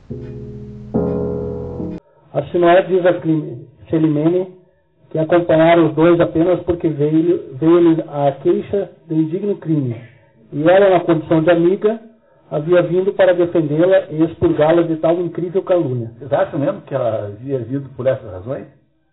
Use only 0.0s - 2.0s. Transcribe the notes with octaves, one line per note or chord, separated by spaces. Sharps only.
C#2 B2 G#3
F1 F2 F3 G#3 C#4
F3 G#3 D#4